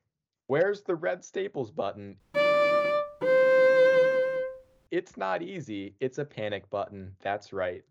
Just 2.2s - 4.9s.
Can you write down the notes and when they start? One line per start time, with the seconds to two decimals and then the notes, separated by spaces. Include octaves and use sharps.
2.36 D5
3.24 C5